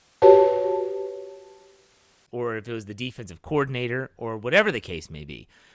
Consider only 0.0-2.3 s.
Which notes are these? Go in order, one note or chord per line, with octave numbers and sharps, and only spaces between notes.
F#4 G4 B4 C#5 A5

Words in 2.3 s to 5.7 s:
or if it was the defensive coordinator or whatever the case may be.